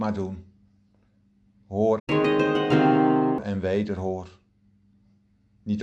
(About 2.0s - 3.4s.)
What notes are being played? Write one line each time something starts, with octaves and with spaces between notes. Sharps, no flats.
D#3 G#3 C4 C#5
D#5
C5
F#5
C3 D#3 F#3 C4 F5